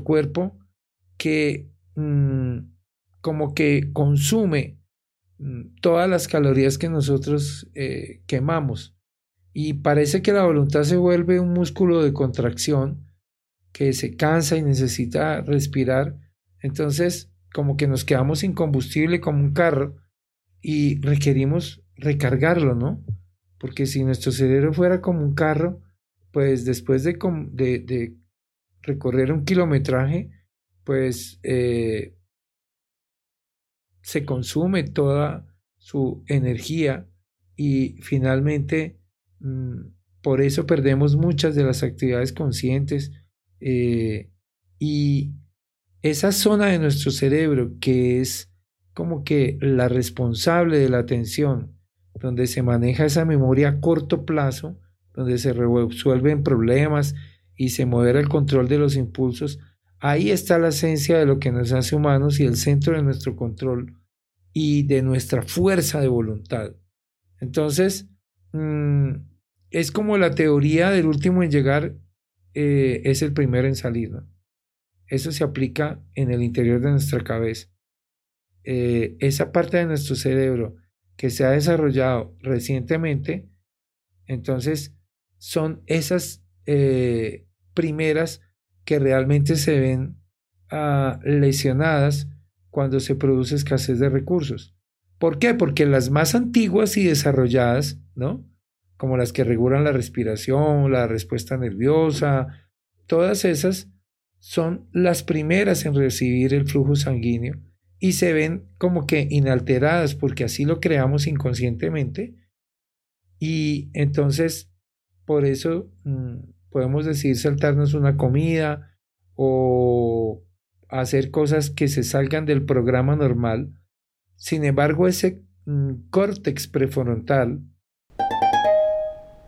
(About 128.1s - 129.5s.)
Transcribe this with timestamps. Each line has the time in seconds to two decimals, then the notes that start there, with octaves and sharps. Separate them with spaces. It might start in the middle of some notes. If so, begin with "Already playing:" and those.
128.19 G5
128.31 A5
128.42 G5
128.53 G#5
128.64 D#5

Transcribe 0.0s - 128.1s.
cuerpo que mm, como que consume mm, todas las calorías que nosotros eh, quemamos. Y parece que la voluntad se vuelve un músculo de contracción que se cansa y necesita respirar. Entonces, como que nos quedamos sin combustible como un carro y requerimos recargarlo, ¿no? Porque si nuestro cerebro fuera como un carro, pues después de, recorrer un kilometraje, pues eh, se consume toda su energía y finalmente mm, por eso perdemos muchas de las actividades conscientes eh, y esa zona de nuestro cerebro que es como que la responsable de la atención, donde se maneja esa memoria a corto plazo, donde se resuelven problemas y se modera el control de los impulsos, ahí está la esencia de lo que nos hace humanos y el centro de nuestro control y de nuestra fuerza de voluntad. Entonces, mm, es como la teoría del último en llegar eh, es el primero en salir. Eso se aplica en el interior de nuestra cabeza. Eh, esa parte de nuestro cerebro que se ha desarrollado recientemente, entonces son esas eh, primeras que realmente se ven ah, lesionadas cuando se produce escasez de recursos. ¿Por qué? Porque las más antiguas y desarrolladas, ¿no? Como las que regulan la respiración, la respuesta nerviosa, todas esas son las primeras en recibir el flujo sanguíneo y se ven como que inalteradas porque así lo creamos inconscientemente y entonces por eso mm, podemos decir saltarnos una comida o hacer cosas que se salgan del programa normal. Sin embargo, ese mm, córtex prefrontal